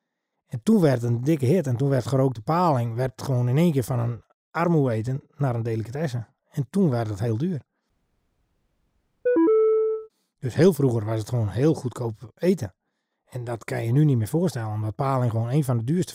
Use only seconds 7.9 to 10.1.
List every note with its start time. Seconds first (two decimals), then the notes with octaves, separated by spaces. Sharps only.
9.25 B4
9.36 E4
9.47 A4